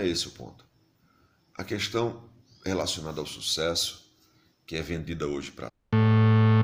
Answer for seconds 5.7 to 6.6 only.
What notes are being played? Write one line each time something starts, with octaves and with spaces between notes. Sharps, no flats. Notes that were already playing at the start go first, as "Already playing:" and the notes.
A2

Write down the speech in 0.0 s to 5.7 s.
é esse o ponto. A questão relacionada ao sucesso, que é vendida hoje para